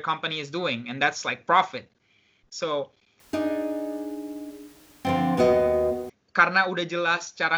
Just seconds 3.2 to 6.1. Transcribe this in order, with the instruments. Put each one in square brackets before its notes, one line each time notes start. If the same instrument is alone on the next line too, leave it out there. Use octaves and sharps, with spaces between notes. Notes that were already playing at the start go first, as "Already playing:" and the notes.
[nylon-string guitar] D4 D#4 G#4
D3 F3 C4
D#2 B3 F#4 D#5